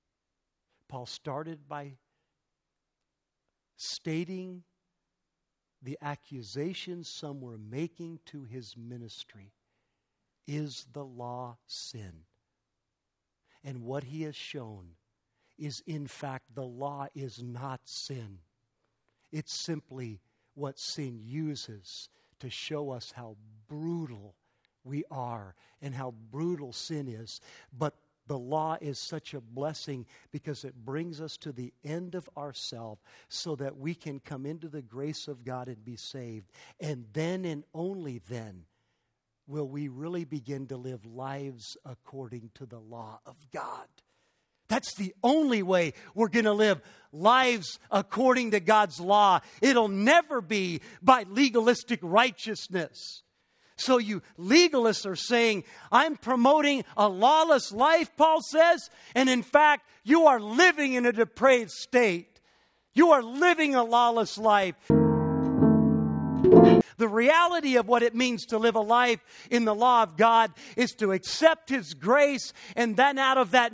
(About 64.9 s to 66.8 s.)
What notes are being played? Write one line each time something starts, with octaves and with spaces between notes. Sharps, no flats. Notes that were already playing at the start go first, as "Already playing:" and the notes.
Already playing: F2 D#3 A3 A#4
F2 D#3 A3
F#4
A1 A2 F3 A#3 F4 A4